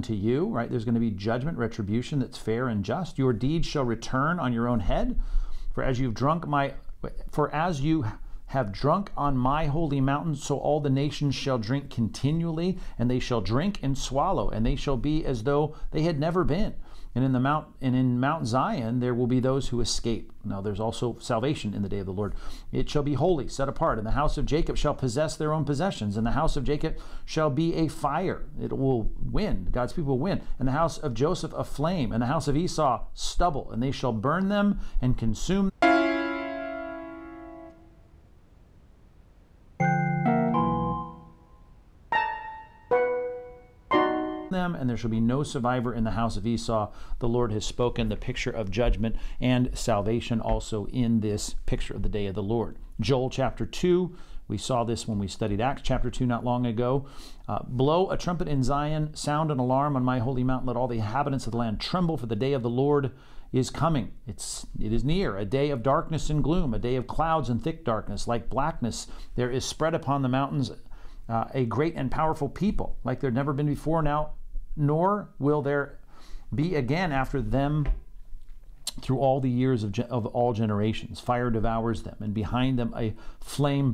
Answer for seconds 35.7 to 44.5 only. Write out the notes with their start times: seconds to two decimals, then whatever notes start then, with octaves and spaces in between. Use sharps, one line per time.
35.82 C#4 E4 F4 F5
39.80 D3 F3 G5 F#6 G6 C7
40.26 A#3 A#4 E5 F#5
40.54 B1 E3 G#5 B5 C6
42.12 A5 A#5
42.91 B4 F#5
43.91 D#4 F#4 D5 A#5 C6